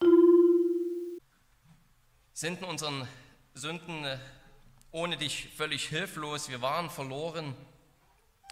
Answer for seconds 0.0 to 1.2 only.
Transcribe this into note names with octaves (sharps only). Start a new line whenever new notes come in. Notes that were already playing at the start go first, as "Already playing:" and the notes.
E4 F4